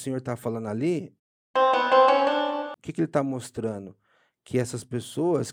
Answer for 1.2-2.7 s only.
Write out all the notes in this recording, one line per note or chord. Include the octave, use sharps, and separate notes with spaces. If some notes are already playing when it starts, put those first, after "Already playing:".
C4
B3
C4
C#4
D4